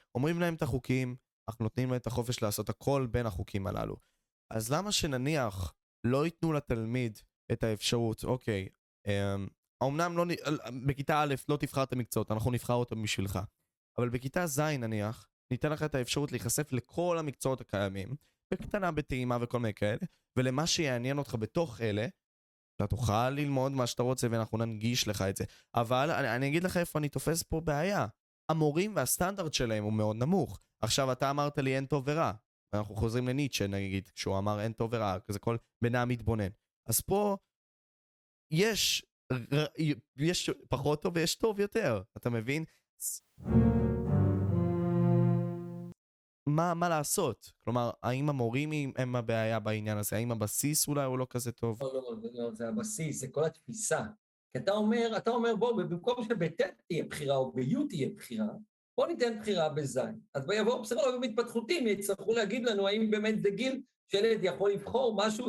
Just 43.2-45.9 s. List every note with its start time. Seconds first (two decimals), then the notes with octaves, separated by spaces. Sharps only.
43.44 F1 D2 A#2 F#3 A#3
44.04 G2 D3 F#3
44.45 B2 F3